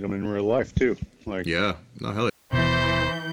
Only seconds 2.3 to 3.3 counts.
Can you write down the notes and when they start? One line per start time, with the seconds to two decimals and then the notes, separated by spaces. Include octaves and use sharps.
2.53 D#1 B2 E3 C5 G6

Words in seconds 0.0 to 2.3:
them in real life too. Like Yeah. No, hell